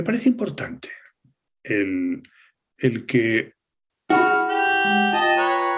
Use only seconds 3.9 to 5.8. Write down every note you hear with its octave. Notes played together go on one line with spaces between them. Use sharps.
E4 F#4 G#4 B5 F6
G4
G#3 F#5
F4 D#5 G5 A5
B4 C#5 A#5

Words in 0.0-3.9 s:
parece importante el, el que